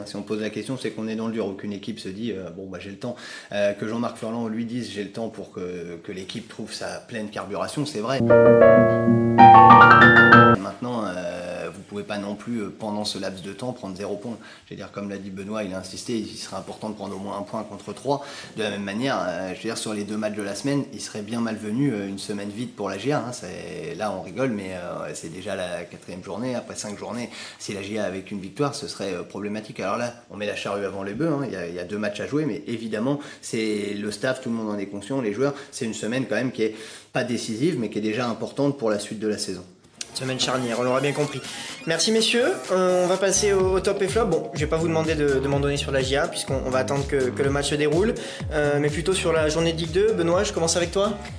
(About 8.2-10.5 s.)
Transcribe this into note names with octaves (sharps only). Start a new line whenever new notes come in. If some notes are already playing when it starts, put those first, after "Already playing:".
Already playing: A#2
A#4 D5
A#2 A#4 D5
C#5 E5
A#2
A#2
A#2 G5 A#5
A5 C#6
A#2 A#5 D6
D6 F6
E6 G6
A#2 F6 A6
F6 A6
A#2 E6 G6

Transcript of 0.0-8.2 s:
Si on pose la question, c'est qu'on est dans le dur. Aucune équipe se dit euh, bon, bah j'ai le temps. que Jean-Marc Furlan lui dise j'ai le temps pour que, que l'équipe trouve sa pleine carburation, c'est vrai.